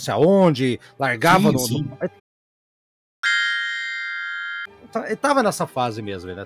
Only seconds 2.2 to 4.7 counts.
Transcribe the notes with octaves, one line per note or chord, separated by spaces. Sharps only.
F6 G6 G#6 A#6 C7 G7